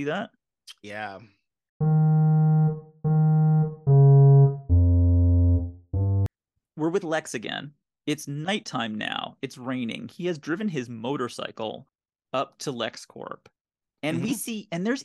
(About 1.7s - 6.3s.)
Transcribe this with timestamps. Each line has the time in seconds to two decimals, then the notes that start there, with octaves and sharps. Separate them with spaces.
1.80 D#3
3.04 D#3
3.87 C#3
4.69 F2
5.93 G2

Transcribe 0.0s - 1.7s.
that? Yeah.